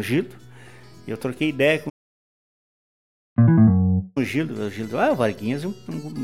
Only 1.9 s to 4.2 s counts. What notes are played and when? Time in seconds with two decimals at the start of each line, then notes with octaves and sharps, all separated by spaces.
3.38 A#2
3.48 E3
3.57 A2
3.67 F#2